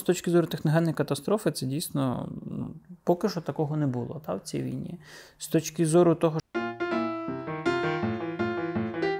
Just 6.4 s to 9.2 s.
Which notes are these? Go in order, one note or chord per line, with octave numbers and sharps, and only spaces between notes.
A#2 F4
F4
A#2 E4
C3
D#3
C3 F4
D#3
A2
E3
A2 F4
E3
A2
E3
G4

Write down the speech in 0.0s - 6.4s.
точки зору техногенної катастрофи, це дійсно ну, поки що такого не було та, в цій війні. З точки зору того,